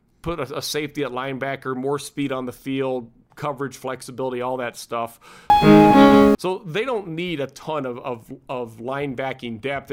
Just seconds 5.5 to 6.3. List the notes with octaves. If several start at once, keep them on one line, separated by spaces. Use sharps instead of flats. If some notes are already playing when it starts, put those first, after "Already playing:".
Already playing: G#5
D#3 G#3
G#3 C#4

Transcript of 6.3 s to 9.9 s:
So they don't need a ton of, of, of linebacking depth.